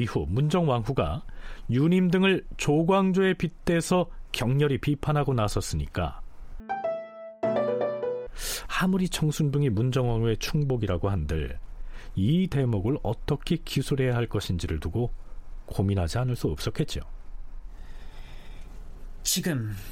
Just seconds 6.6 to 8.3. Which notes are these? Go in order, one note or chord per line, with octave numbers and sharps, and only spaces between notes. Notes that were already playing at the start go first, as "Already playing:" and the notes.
Already playing: A3
G5
E5
B2 A3 E5
D5
B4
D5
B4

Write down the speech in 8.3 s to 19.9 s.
아무리 청순둥이 문정왕후의 충복이라고 한들 이 대목을 어떻게 기술해야 할 것인지를 두고 고민하지 않을 수 없었겠죠. 지금